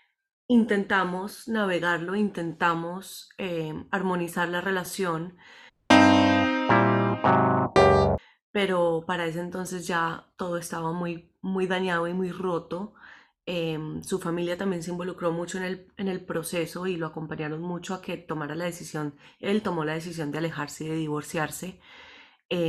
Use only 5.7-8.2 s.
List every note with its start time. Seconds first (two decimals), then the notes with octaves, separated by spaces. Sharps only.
5.90 G2 C4 D#4 C5
6.69 A#2 G3 E4
7.24 G#2 C3 F#3
7.76 C#2 F#2 G4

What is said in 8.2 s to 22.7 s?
pero para ese entonces ya todo estaba muy, muy dañado y muy roto. Em, su familia también se involucró mucho en el, en el proceso y lo acompañaron mucho a que tomara la decisión, él tomó la decisión de alejarse y de divorciarse.